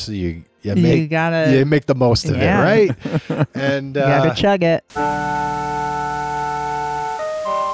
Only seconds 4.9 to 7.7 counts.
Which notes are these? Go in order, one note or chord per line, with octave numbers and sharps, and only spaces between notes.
B1 D3 D4 A4 F#5
D#5
G3 C6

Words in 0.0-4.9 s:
So you you you make gotta, you make the most of Yeah. it, right? And you uh, gotta chug it.